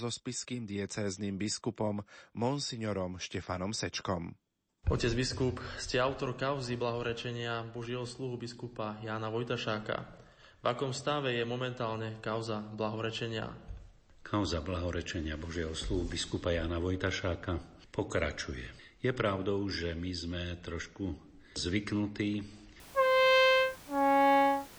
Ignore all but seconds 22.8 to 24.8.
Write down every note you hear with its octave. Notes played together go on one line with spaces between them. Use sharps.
C5
C#4